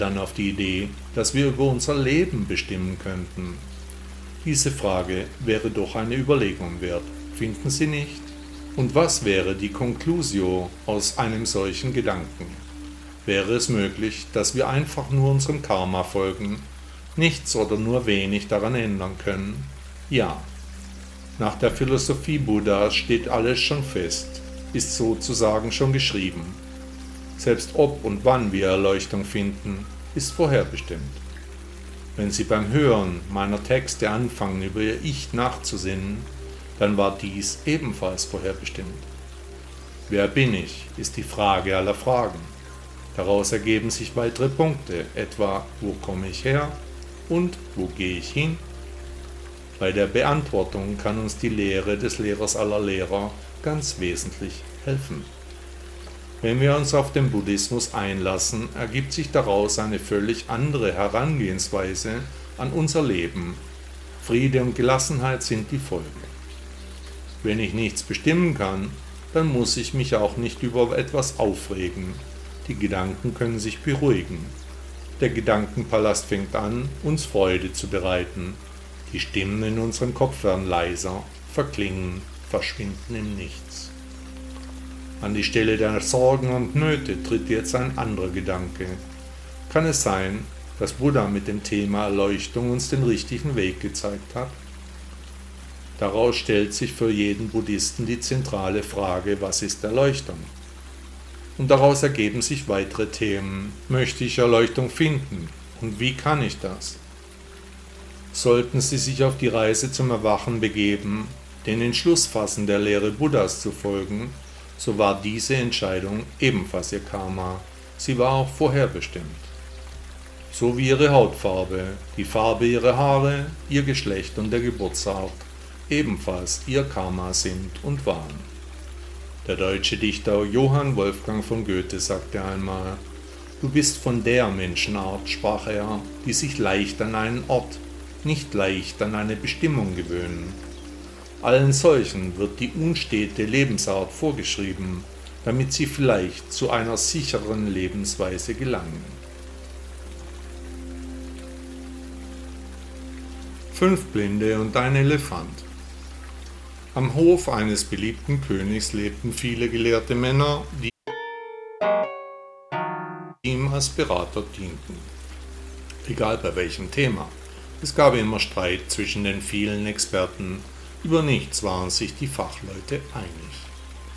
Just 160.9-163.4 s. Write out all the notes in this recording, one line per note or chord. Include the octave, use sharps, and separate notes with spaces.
A4 A#4
F#3 G#3 A#3 G4 D#5
C#5
D#3 F3 F#3